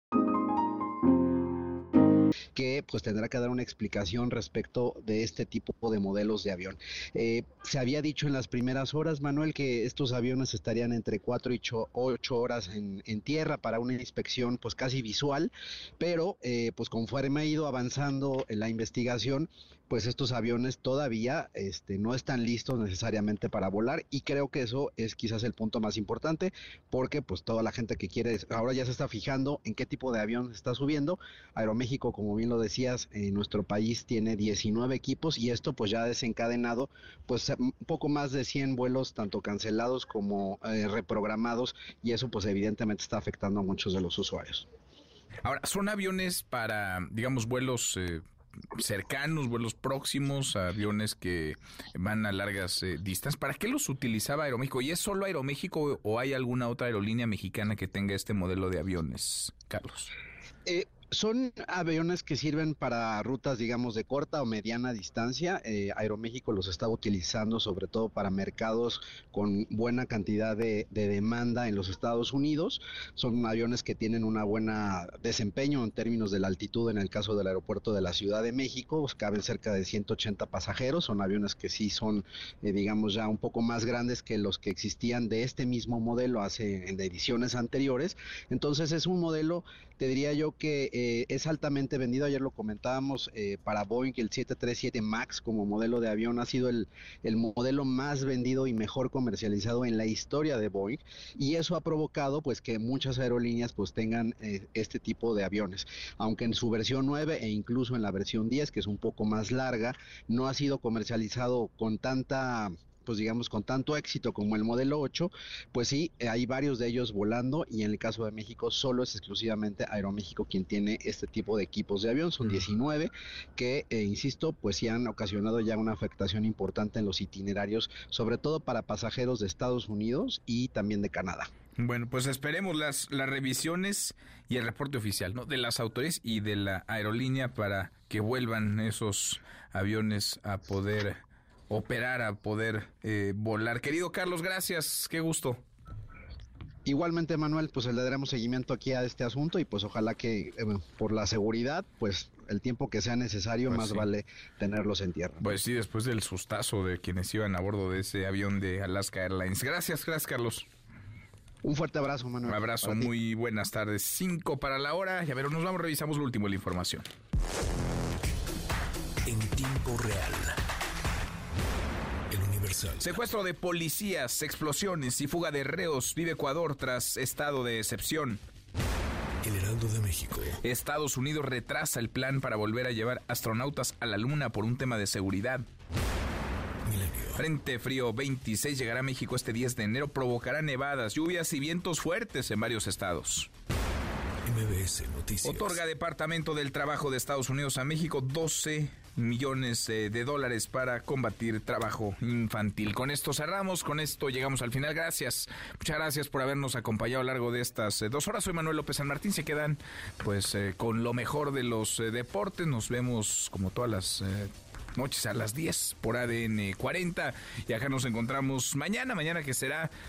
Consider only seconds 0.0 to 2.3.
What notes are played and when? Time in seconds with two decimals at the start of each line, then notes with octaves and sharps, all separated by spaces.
0.12 A#2 G#3 C4 D#4 D#6
0.27 D#6
0.34 C6
0.48 G#5
0.57 A#5
0.80 C6
1.02 F2 C3 F3 C4
1.93 G#2 D#3 C4 D#4